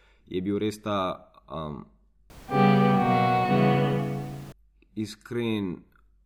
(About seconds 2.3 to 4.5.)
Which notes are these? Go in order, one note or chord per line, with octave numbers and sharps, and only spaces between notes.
C#3 G3 B3 G4
B2 F#3 A#3 F#4
C#3 E3 G3 B3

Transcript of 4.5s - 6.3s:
iskren